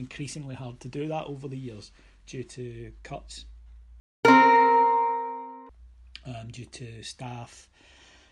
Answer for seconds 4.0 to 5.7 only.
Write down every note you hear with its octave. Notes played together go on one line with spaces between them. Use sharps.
C4 A#4